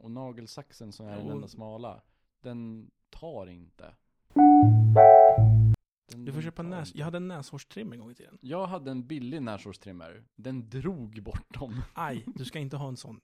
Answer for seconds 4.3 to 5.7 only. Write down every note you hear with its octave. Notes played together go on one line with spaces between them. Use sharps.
D4 F#5
A2
A4 C#5 E5 F#5 G5
A1 A2